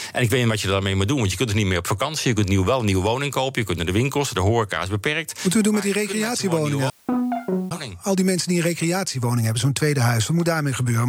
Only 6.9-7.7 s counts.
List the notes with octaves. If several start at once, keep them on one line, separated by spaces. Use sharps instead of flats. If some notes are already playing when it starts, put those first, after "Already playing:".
B3
F5
F#3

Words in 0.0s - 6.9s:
En ik weet niet wat je daarmee moet doen. Want je kunt dus niet meer op vakantie. Je kunt nieuw, wel een nieuwe woning kopen. Je kunt naar de winkels. De horeca is beperkt. Moeten we doen met die recreatiewoningen?